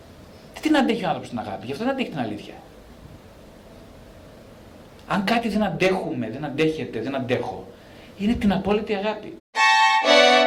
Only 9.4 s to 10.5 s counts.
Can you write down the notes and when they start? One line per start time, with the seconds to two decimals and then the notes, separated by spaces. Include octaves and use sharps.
9.55 G5 A5 C#6 A#6
10.04 B3 D4 C#5 D5 E5 F#5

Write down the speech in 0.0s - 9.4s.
Τι την αντέχει ο άνθρωπος την αγάπη, γι' αυτό δεν αντέχει την αλήθεια. Αν κάτι δεν αντέχουμε, δεν αντέχεται, δεν αντέχω, είναι την απόλυτη αγάπη.